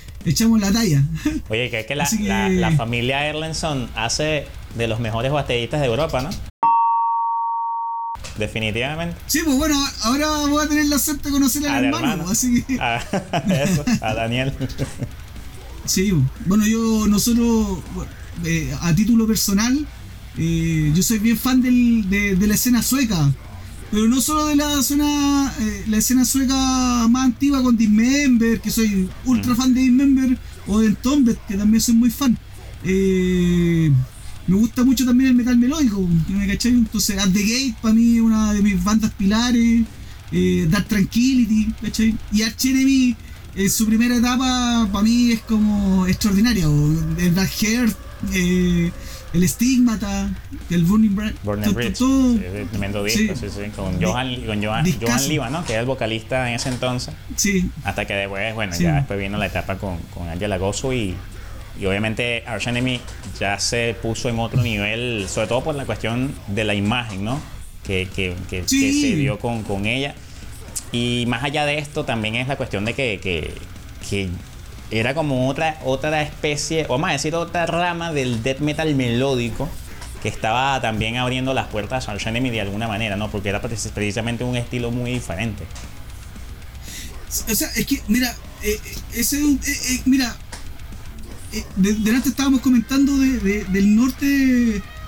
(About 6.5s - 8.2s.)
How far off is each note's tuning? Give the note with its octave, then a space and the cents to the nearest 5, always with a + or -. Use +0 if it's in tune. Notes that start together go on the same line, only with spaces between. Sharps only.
A#5 -15 C#6 +30